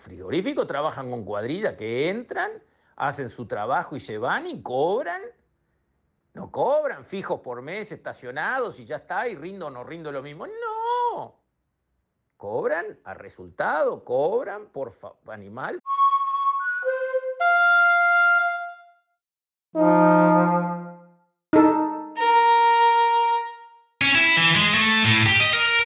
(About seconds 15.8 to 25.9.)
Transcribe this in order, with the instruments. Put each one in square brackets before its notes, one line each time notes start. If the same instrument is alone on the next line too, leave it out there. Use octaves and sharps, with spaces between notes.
[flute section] C#6
C#6
F#6
C5
[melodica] F5
[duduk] F3 [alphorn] D#4
[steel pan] D#4 A4
[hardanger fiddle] A#4
[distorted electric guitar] C#4
E4
E3
G#3
A3
A2
G4
D#5
A#4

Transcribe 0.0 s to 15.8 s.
frigoríficos trabajan con cuadrillas que entran, hacen su trabajo y se van y cobran no cobran fijos por mes, estacionados y ya está, y rindo o no rindo lo mismo. No. Cobran a resultado, cobran por animal